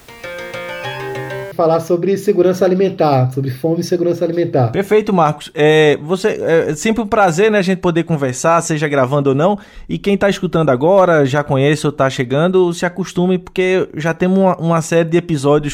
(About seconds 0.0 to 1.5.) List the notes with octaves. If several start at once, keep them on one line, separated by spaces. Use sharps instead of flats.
A#3
F3
A#3
F3
D4
C3 G#5
D#3
C3
G3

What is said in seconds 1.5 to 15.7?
falar sobre segurança alimentar, sobre fome e segurança alimentar. Perfeito, Marcos. É, você, é sempre um prazer, né, a gente poder conversar, seja gravando ou não. E quem tá escutando agora, já conhece ou tá chegando, se acostume, porque já temos uma, uma série de episódios